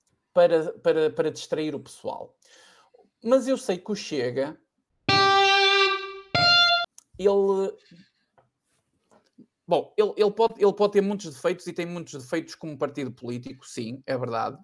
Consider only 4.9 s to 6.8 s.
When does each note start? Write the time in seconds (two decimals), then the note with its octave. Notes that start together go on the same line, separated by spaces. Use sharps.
5.09 G4
6.35 F5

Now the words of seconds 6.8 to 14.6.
ele Bom, ele, ele, pode, ele pode ter muitos defeitos e tem muitos defeitos como partido político, sim, é verdade.